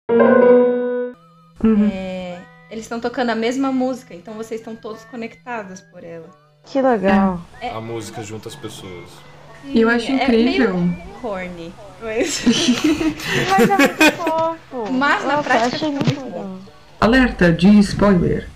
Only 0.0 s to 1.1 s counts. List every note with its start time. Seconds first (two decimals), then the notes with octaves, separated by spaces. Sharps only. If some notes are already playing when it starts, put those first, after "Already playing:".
0.09 A#3 A#4
0.19 C5
0.25 B3 B4
0.41 B3 B4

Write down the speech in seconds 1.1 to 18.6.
Uhum. É, eles estão tocando a mesma música, então vocês estão todos conectados por ela. Que legal. É. A música junta as pessoas. E eu acho incrível. É meio corny. Mas, mas é muito fofo. Mas na prática é muito bom. Alerta de spoiler.